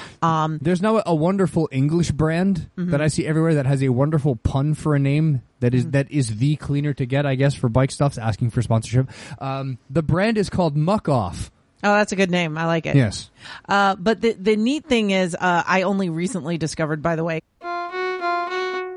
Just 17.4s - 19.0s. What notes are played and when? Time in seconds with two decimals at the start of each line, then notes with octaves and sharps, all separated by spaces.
17.62 F4
17.91 F#4
18.21 F4
18.49 F#4